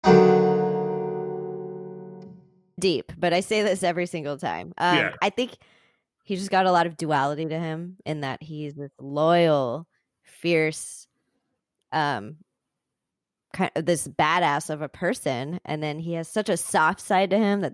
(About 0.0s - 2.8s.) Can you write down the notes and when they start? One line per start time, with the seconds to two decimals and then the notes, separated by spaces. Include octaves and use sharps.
0.04 D#2 D3 F#3 D#4